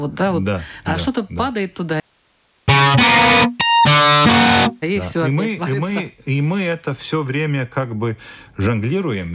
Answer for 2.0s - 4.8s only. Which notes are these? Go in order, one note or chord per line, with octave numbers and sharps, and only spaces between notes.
C#3
A#3 B3
A#5
D3
A#3 F#4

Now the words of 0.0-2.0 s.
вот, да, вот, да, а да, что-то да. падает туда,